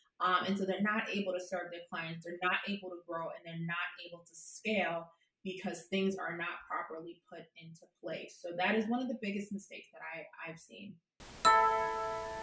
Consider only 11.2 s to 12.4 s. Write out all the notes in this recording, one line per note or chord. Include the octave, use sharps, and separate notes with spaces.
E4 A4 E5 E6